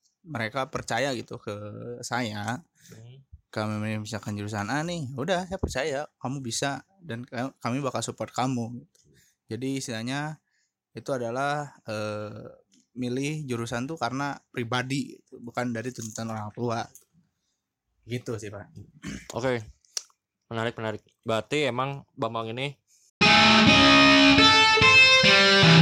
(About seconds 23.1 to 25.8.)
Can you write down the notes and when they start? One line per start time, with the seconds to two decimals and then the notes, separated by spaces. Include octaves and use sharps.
23.22 A3 G#4
23.67 C#4 D#5
24.39 A4
24.82 C5
25.25 G3
25.63 E3 G3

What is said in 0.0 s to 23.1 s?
mereka percaya gitu ke saya kami misalkan jurusan A nih udah saya percaya kamu bisa dan ka- kami bakal support kamu gitu. jadi istilahnya itu adalah eh, milih jurusan tuh karena pribadi gitu, bukan dari tuntutan orang tua gitu sih pak Oke, menarik menarik. Berarti emang Bambang ini